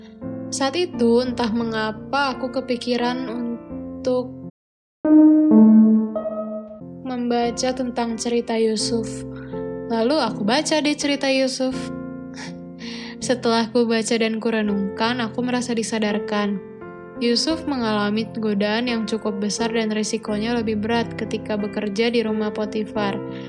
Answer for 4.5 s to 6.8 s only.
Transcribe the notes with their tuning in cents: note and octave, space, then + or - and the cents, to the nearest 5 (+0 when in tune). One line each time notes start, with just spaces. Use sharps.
D#4 -20
A3 -10
D#5 +35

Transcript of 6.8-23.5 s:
membaca tentang cerita Yusuf. Lalu aku baca deh cerita Yusuf. Setelah ku baca dan kurenungkan, aku merasa disadarkan. Yusuf mengalami godaan yang cukup besar dan risikonya lebih berat ketika bekerja di rumah Potifar.